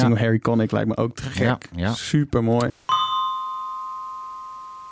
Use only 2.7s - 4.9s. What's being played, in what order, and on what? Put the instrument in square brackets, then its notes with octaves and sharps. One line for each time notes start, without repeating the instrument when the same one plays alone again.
[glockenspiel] C6 D#6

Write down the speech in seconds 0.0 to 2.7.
zingen. Harry Connick lijkt me ook te gek. Ja, ja. Super mooi.